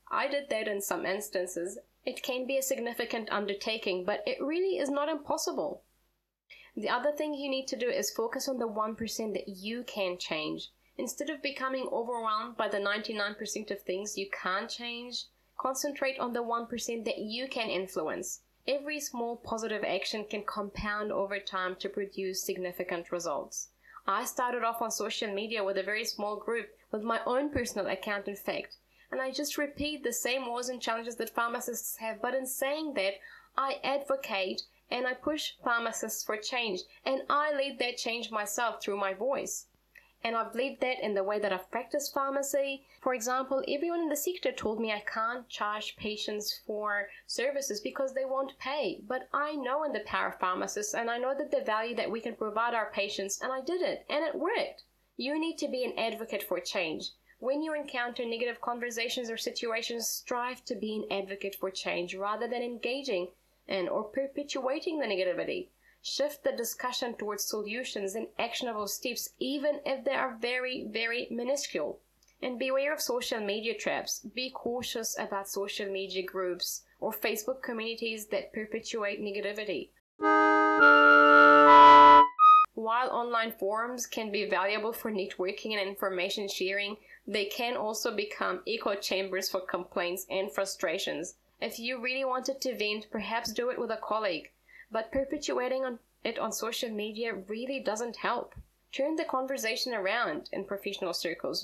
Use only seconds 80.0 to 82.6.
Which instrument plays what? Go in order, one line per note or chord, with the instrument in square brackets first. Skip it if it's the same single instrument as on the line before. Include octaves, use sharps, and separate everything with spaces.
[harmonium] D#4 G#4
[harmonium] D4 A4 [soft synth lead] F6
[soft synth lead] B5
D#6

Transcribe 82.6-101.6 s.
While online forums can be valuable for networking and information sharing, they can also become echo chambers for complaints and frustrations. If you really wanted to vent, perhaps do it with a colleague, but perpetuating on it on social media really doesn't help. Turn the conversation around in professional circles.